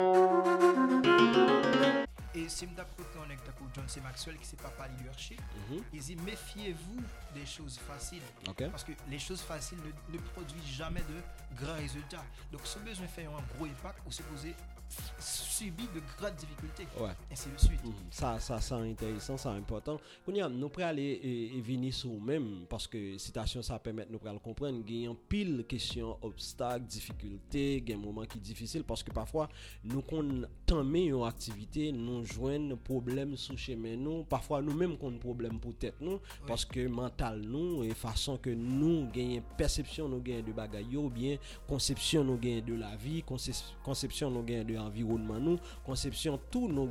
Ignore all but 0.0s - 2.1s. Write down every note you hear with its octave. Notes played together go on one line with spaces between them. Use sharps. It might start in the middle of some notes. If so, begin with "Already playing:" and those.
Already playing: F#3
F#4
F4
F4
F4
C4
C4
G#3 F4
A#3
C4 F#4
C#4 G#4
A#3 C5
C4
C#4 C#5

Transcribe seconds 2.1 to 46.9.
et c'est d'après qu'on est John C. Maxwell qui sait pas leadership. Mm Il dit méfiez-vous des choses faciles. Parce que les choses faciles ne, produisent jamais de grands résultats. Donc, si vous besoin de faire un gros impact, vous supposez subir de grandes difficultés. Ouais. Et c'est le suite. Mhm. Ça, ça, c'est intéressant, c'est important. Nous pouvons aller et, venir sur nous-mêmes parce que citation, ça permet de nous comprendre. Il y a une pile de questions, obstacles, difficultés, il y a un moment qui est difficile parce que parfois, nous, quand on une activité, nous jwen problem sou chemen nou, pafwa nou menm kon problem pou tèt nou, oui. paske mental nou, e fason ke nou genyen persepsyon nou genyen de bagay yo, bien konsepsyon nou genyen de la vi, konsepsyon nou genyen de environman nou, konsepsyon tout nou